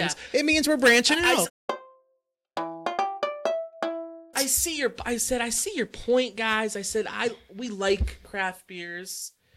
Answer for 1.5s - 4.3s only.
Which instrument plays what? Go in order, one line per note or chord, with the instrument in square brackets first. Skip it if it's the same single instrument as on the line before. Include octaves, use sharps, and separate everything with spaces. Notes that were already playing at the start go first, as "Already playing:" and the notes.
[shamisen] C5
E3
F4
G4
D5
E5
E4